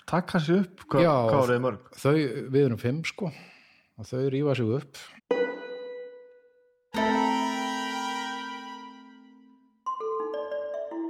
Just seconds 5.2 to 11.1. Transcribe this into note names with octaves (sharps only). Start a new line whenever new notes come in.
B4
A3 C4 A4 A#4 E5 G5 A#5 B5
C6
A4
D#4
D5
D5
E5
E4